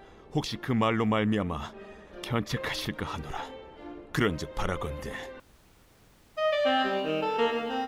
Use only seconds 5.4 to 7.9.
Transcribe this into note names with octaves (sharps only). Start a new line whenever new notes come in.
D#5
D5
C4
G3
D#3
A4
A#3
A#3
C4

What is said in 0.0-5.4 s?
혹시 그 말로 말미암아 견책하실까 하노라 그런즉 바라건대